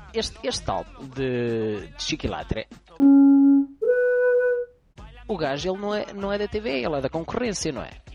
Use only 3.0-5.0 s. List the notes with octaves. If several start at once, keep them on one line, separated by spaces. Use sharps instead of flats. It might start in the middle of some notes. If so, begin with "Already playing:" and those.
Already playing: C#4
A4
B4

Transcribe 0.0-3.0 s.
este, este álbum de, de Chiquilatre,